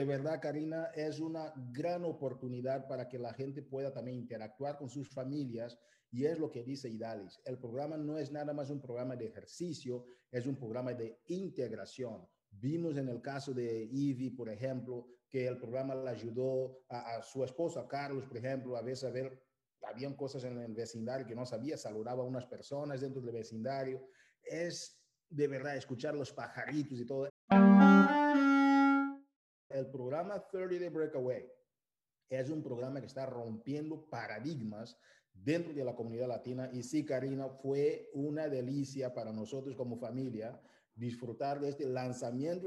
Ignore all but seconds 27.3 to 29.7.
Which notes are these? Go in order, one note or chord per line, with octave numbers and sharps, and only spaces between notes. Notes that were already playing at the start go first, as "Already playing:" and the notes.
G3 A#3
C#4
D4
C#4